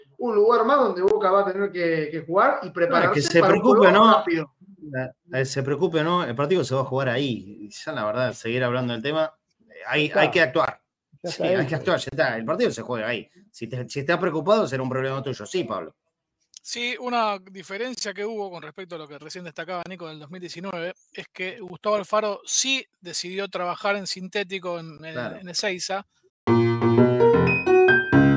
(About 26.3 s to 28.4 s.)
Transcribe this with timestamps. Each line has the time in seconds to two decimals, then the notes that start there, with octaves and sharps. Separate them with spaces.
26.47 A#2
26.82 A#2
26.97 B2
27.20 A#4
27.33 F1
27.47 D#7
27.66 F#4
27.88 G6
28.13 C#2